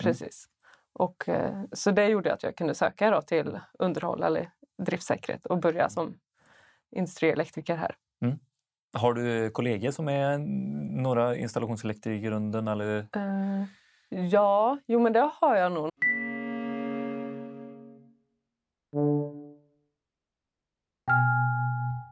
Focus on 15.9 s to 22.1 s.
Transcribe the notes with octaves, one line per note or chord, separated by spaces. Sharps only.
C#3 A#3 B6
D3
B2 G5 G#5 F6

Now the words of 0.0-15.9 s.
Precis. Och, eh, så det gjorde att jag kunde söka då till underhåll eller driftsäkerhet och börja som industrielektriker här. Har du kollegor som är några installationselektriker i grunden? Eller? Eh, ja, jo men det har jag nog.